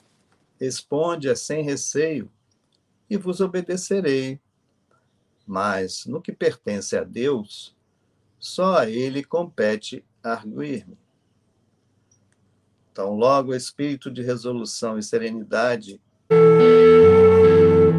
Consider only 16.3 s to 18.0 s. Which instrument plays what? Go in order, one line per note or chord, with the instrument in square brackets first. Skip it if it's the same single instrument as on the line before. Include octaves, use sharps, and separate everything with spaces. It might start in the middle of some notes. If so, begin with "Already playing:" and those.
Already playing: [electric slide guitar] E3 F#4 [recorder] A4
[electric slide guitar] B3
F#2
E3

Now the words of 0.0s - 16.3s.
responde-a sem receio e vos obedecerei. Mas no que pertence a Deus, só a ele compete arguir-me. Então, logo o espírito de resolução e serenidade